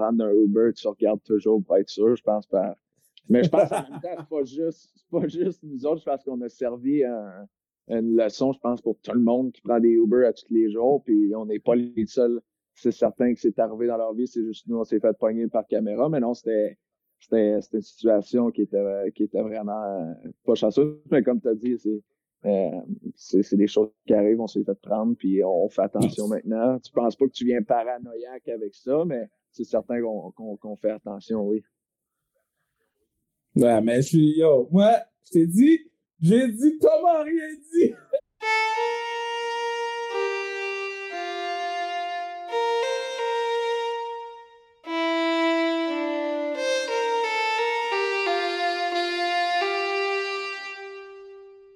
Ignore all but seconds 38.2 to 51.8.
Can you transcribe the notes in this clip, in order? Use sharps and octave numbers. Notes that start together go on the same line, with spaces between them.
A4
A#4
G4
F4
A#4
C5
A#4
E4
D4
C5
A#4
A4
A#4
G4
F4
F4
G4